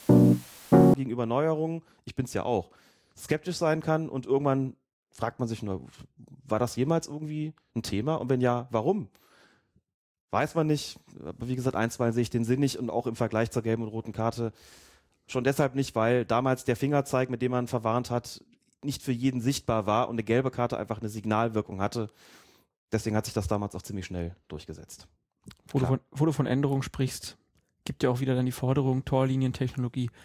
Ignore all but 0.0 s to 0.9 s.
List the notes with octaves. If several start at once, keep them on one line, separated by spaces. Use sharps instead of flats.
B2 F#3 A#3 D4
C#3 F3 A#3 C#4 F#4